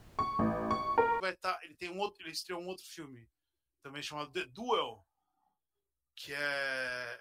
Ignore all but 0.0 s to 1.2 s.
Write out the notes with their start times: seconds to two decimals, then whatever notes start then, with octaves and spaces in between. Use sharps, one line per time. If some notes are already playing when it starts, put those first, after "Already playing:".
0.19 C#6
0.39 A1
0.71 C#6
0.98 A#4